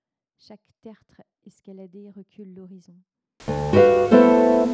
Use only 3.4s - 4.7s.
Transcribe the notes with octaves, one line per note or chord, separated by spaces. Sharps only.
D2
F#4 G4 B4 E5 F5
A3 B3 E4 A4 C5